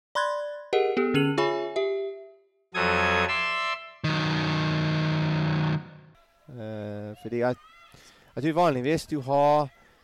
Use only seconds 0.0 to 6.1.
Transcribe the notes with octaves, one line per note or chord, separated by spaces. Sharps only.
D5 B5 C6 F#6 G#6 A6
G4 G#4 A#4 D#5 F#5
B3 G4 A4
D3 C#4 G#4 D#7 F7 F#7
F4 G#4 C#5 E5 G#5 B5
G4 E5
F2 F#3 A4 D#6 G#6
D5 E5 C6 E6
D#3 F#3